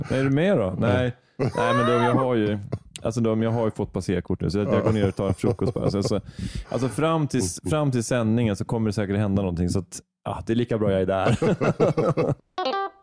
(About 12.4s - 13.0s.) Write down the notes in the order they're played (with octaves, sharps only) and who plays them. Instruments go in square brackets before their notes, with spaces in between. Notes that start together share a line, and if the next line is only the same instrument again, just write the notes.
[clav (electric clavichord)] F#4
C4
G4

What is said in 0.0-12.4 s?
Är du med då? Nej. Nej, men de, jag har ju, alltså de, jag har ju fått passerkort nu, så jag går ner och tar frukost bara. Alltså, så, alltså fram, till, fram till sändningen så kommer det säkert hända någonting. Så att, ja, det är lika bra jag är där.